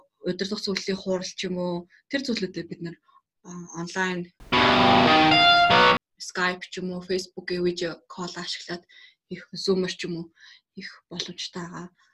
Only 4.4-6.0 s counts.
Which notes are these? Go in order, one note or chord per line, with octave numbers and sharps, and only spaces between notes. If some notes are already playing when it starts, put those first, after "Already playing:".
G2 B2
D#3
F5
F#3 B3